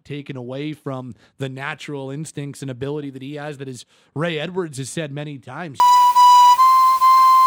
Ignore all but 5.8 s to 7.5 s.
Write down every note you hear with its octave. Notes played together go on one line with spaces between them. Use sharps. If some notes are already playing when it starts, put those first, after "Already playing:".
Already playing: B5
B5
C6
C6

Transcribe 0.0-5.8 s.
taken away from the natural instincts and ability that he has. That is Ray Edwards has said many times.